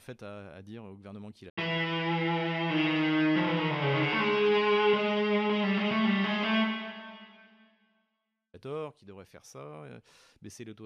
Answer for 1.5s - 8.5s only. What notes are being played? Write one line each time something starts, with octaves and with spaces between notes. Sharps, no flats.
E3
D#3
F3
E3
D#3
D3
C#3
D#3
D3
A3
G#3
G#3
G#3
G3
G#3
A3
G3
G#3
A3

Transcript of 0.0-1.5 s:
fait à, dire au gouvernement qu'il